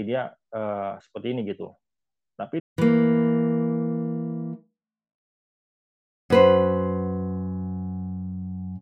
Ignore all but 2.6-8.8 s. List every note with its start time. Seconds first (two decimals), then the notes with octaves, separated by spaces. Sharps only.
2.78 E3 A#3
6.30 F#2 B4 C5